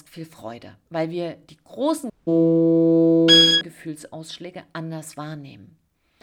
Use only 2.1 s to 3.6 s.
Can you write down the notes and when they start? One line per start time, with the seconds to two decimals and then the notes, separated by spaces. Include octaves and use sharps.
2.27 E3
3.29 G#6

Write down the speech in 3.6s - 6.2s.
Gefühlsausschläge anders wahrnehmen.